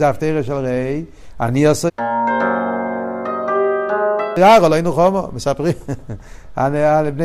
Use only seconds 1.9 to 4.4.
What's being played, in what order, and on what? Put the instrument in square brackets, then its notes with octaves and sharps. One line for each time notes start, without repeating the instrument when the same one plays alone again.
[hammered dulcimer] A#2
C5
F#2
D#5
G4
G#3
E5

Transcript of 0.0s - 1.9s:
זה הפטרה של ראי, אני עושה